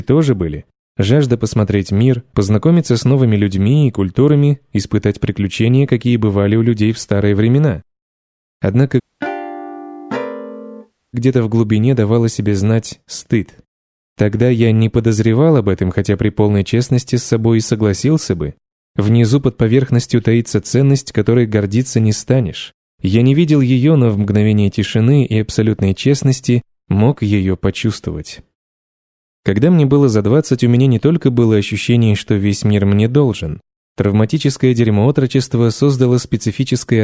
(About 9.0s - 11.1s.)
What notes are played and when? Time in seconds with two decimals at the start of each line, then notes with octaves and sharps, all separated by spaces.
9.22 D4 F4 G4
10.11 A3 C4 G#4 A#4 B4 D5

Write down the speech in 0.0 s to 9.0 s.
тоже были, Жажда посмотреть мир, познакомиться с новыми людьми и культурами, испытать приключения, какие бывали у людей в старые времена. Однако